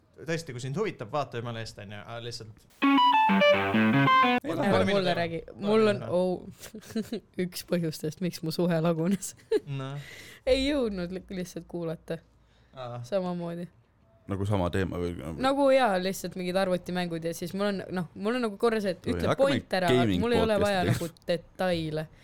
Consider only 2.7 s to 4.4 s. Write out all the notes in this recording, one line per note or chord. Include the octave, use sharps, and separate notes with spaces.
C#4
B5
A5
G2
D5
G2
A2
C#3
C5
B3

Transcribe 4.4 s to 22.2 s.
Ei, ära mulle räägi, mul on oh, üks põhjustest, miks mu suhe lagunes. noh, ei jõudnud li- lihtsalt kuulata samamoodi. Nagu sama teema või? nagu jaa, lihtsalt mingid arvutimängud ja siis mul on noh, mul on nagu korra see, et ütle point ära, mul ei ole vaja nagu detaile.